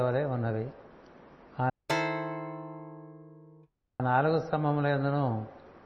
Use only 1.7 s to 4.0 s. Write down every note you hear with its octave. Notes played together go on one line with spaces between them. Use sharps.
D#3 E4 A4 C5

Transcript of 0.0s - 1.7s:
వలె ఉన్నవి. ఆ